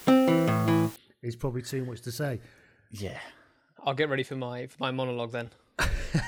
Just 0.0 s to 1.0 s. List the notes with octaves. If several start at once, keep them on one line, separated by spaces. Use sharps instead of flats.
C4
E3
A2
E3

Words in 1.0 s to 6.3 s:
is probably too much to say. yeah. I'll get ready for my for my monologue then.